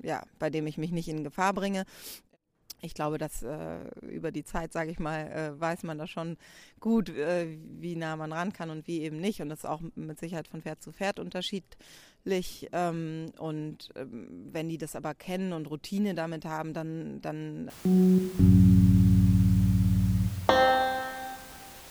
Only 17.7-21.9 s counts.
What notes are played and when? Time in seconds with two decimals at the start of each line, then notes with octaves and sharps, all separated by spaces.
17.85 F#3
18.39 A1 F#2
20.49 C4